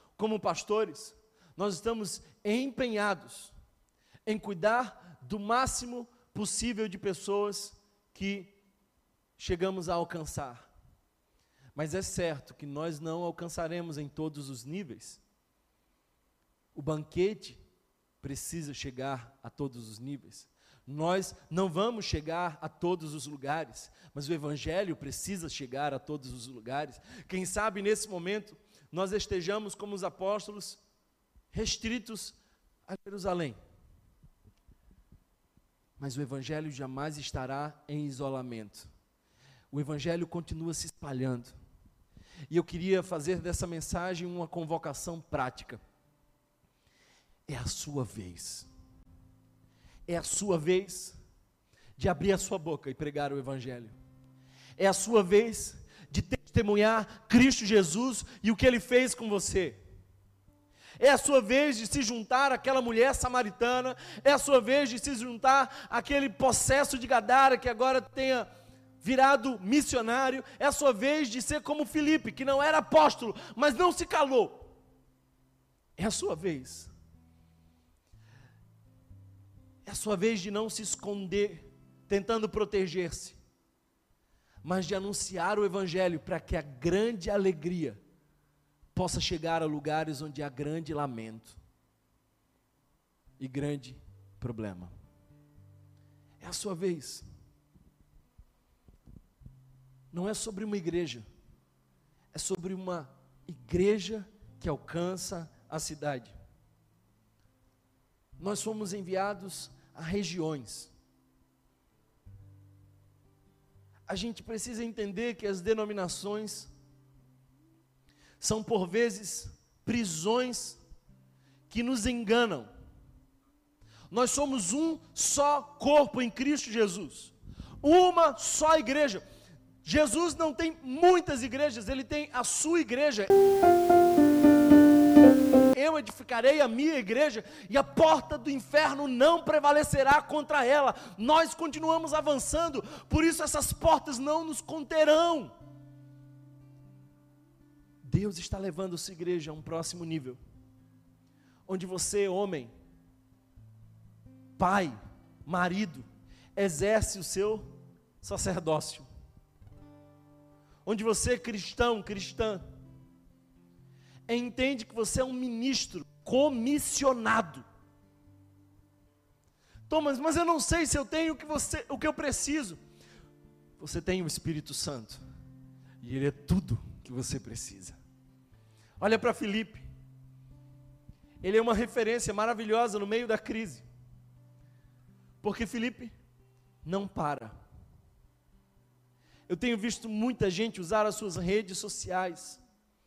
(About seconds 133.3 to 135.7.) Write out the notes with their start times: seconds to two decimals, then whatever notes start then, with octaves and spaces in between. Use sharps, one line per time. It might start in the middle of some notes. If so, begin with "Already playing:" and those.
Already playing: G4
133.63 F4
133.89 F4
134.17 D4
134.43 D4
134.70 D4
135.16 D4
135.23 C4
135.53 C4